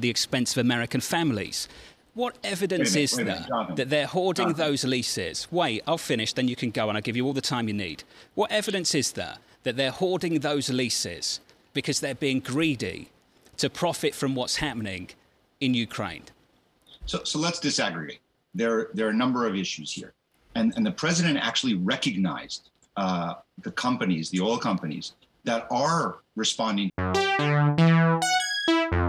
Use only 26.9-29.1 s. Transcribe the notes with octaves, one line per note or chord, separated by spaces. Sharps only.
F#2
G4
D3
E3
F#5
G#6
E4
F2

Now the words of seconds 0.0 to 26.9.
the expense of American families. What evidence minute, is there minute, Jonathan. that they're hoarding Jonathan. those leases? Wait, I'll finish, then you can go and I'll give you all the time you need. What evidence is there that they're hoarding those leases because they're being greedy to profit from what's happening in Ukraine? So, so let's disaggregate. There, there are a number of issues here. And, and the president actually recognized uh, the companies, the oil companies, that are responding